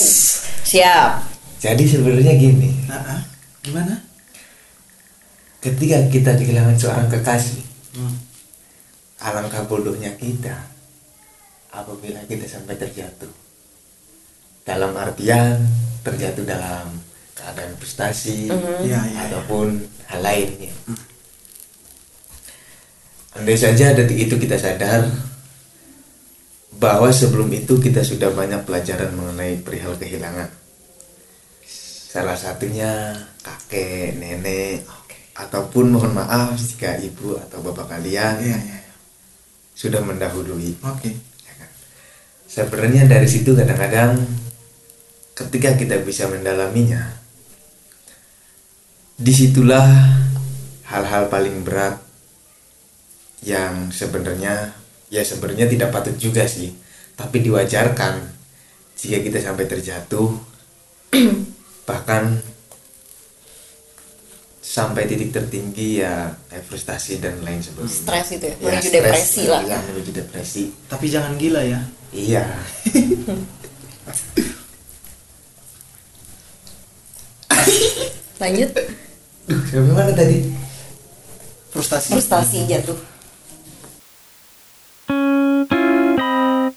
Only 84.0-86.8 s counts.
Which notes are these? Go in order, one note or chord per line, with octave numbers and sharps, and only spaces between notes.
C#4
C#4 E4 F4
C4 D#5 B5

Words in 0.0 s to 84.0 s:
Siap. Jadi sebenarnya gini, nah, ah, gimana? Ketika kita kehilangan seorang kekasih Hmm. alangkah bodohnya kita apabila kita sampai terjatuh. Dalam artian terjatuh dalam keadaan frustasi Iya, iya, ataupun hal lainnya andai saja detik itu kita sadar bahwa sebelum itu kita sudah banyak pelajaran mengenai perihal kehilangan. Salah satunya kakek nenek ataupun mohon maaf jika ibu atau bapak kalian Iya, iya. iya. sudah mendahului Oke. ya kan? sebenarnya dari situ kadang-kadang ketika kita bisa mendalaminya di situlah hal-hal paling berat yang sebenarnya ya sebenarnya tidak patut juga sih tapi diwajarkan jika kita sampai terjatuh bahkan sampai titik tertinggi ya kayak frustasi dan lain sebagainya Stres gitu ya, Ya, menuju stres, depresi lah. ya, menuju depresi Tapi jangan gila ya. iya lanjut Duh, sampai mana tadi Frustasi. frustasi jatuh